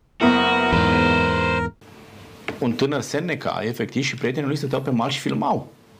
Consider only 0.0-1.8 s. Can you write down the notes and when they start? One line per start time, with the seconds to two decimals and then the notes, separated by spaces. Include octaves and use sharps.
0.21 F#1 B3 E4 F#4 A#4
0.72 E2 G#2 B4 C5